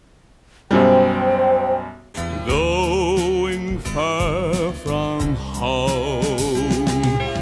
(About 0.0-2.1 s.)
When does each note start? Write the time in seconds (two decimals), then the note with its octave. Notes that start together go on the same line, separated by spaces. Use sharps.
0.71 B1 F#2 G3 C5 G5